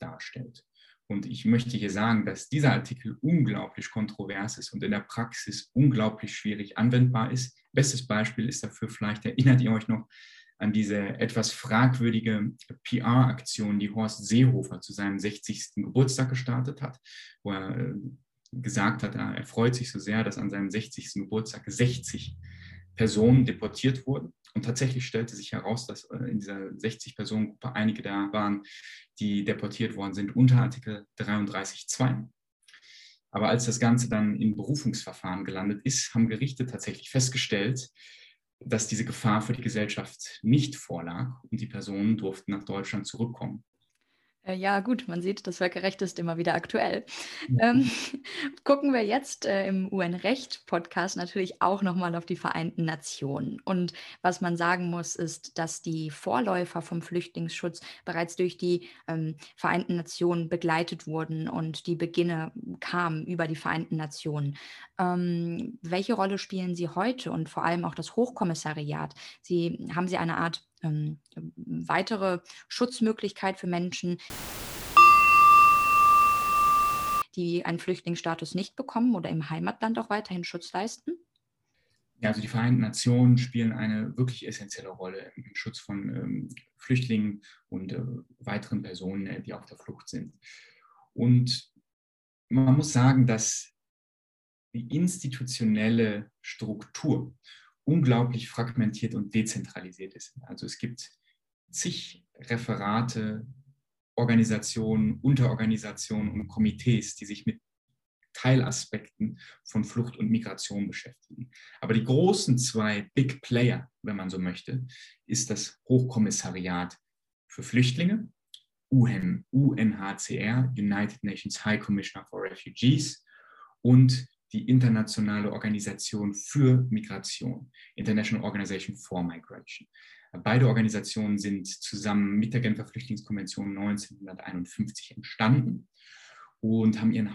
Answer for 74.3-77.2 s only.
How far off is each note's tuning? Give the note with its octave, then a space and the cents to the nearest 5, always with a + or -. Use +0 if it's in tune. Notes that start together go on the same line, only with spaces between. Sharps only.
D6 +10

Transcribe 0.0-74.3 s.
darstellt. Und ich möchte hier sagen, dass dieser Artikel unglaublich kontrovers ist und in der Praxis unglaublich schwierig anwendbar ist. Bestes Beispiel ist dafür vielleicht, erinnert ihr euch noch an diese etwas fragwürdige PR-Aktion, die Horst Seehofer zu seinem 60. Geburtstag gestartet hat, wo er äh, gesagt hat, er freut sich so sehr, dass an seinem 60. Geburtstag 60 Personen deportiert wurden. Und tatsächlich stellte sich heraus, dass äh, in dieser 60-Personen-Gruppe einige da waren, die deportiert worden sind unter Artikel 33.2. Aber als das Ganze dann im Berufungsverfahren gelandet ist, haben Gerichte tatsächlich festgestellt, dass diese Gefahr für die Gesellschaft nicht vorlag und die Personen durften nach Deutschland zurückkommen. Äh, ja, gut, man sieht, das Völkerrecht ist immer wieder aktuell. Ja. Ähm, gucken wir jetzt äh, im UN-Recht-Podcast natürlich auch nochmal auf die Vereinten Nationen. Und was man sagen muss, ist, dass die Vorläufer vom Flüchtlingsschutz bereits durch die ähm, Vereinten Nationen begleitet wurden und die Beginne kamen über die Vereinten Nationen. Ähm, welche Rolle spielen sie heute und vor allem auch das Hochkommissariat? Sie, haben Sie eine Art ähm, weitere Schutzmöglichkeit für Menschen,